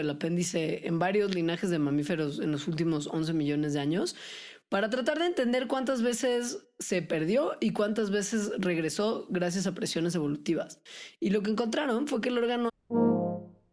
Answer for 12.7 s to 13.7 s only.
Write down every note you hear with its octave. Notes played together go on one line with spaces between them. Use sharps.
G#2 F3 A#3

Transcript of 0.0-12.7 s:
el apéndice en varios linajes de mamíferos en los últimos 11 millones de años, para tratar de entender cuántas veces se perdió y cuántas veces regresó gracias a presiones evolutivas. Y lo que encontraron fue que el órgano